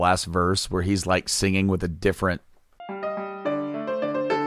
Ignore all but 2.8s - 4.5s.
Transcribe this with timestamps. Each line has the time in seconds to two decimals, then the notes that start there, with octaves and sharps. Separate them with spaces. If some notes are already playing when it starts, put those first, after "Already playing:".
Already playing: F5
2.89 G3
3.03 D#5
3.17 G3
3.45 D3 D5
3.74 A3
3.87 C5
4.02 D3 D5
4.15 C5
4.30 D3 A4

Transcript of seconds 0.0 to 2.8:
last verse where he's like singing with a different